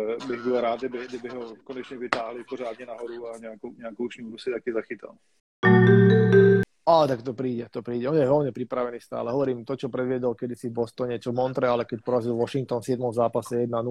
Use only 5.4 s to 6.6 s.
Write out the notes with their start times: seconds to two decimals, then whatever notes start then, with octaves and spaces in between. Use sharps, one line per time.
5.63 A#2 F#3 A3 F#4
5.87 G4
6.10 A4
6.33 G4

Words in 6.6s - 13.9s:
A tak to príde, to príde. On je hlavne pripravený stále. Hovorím, to, čo predviedol kedysi v Bostone, čo v Montreale, keď porazil Washington v 7. zápase 1-0